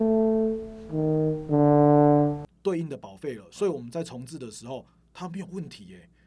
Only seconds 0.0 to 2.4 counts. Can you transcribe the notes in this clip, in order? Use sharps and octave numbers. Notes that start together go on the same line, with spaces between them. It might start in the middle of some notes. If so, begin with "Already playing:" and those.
Already playing: A3
D#3
D3